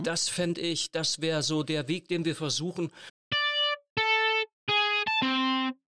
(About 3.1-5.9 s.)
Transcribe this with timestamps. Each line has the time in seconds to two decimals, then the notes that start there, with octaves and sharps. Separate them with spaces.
3.32 D5
3.97 A4
4.69 G#4
5.07 A5
5.22 C4